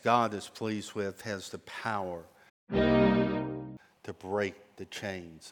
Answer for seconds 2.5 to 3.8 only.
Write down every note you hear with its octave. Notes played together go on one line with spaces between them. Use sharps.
C2 C3 G3 A#3 D#4